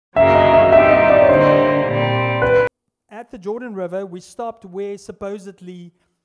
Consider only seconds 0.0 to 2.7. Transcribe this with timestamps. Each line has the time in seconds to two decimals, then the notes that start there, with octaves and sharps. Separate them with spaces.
0.16 F#2 C#3 F#3 A#3 E5
0.35 D#5
0.53 E5
0.72 G3 C4 D#4 G4 E5
0.91 D#5
1.10 D5
1.22 C#5
1.29 D3 G3 A#3 C5
1.85 A#2 G3 C4
2.42 B4